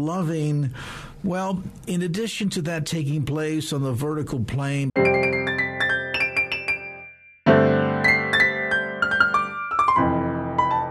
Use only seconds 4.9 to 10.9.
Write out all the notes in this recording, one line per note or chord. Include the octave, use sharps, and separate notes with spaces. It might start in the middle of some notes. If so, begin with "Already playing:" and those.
F2 C3 G3 C4 C7
D7
C7
D7
C7
A6
B6
A6
G6
E7
D7
D7
E7
D7
G2 D3 A3 C4
B6
C7
A6
B6
G6
F6
G6
F6
D6
E6
D6
C6
F1 F2 E3 B5
B5
A5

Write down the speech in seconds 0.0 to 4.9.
loving, well, in addition to that taking place on the vertical plane